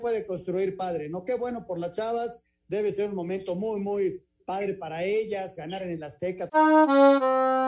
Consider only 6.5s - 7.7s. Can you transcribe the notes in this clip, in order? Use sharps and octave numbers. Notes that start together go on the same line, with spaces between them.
D#4
C#4
C4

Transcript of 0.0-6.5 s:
puede construir padre, ¿no? Qué bueno por las chavas, debe ser un momento muy, muy padre para ellas, ganar en el Azteca,